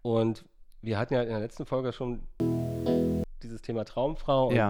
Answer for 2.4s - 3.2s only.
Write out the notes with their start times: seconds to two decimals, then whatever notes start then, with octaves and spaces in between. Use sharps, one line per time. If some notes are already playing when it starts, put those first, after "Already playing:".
Already playing: E2 B2 G#3 B3 E4
2.86 E2 B2 G#3 B3 E4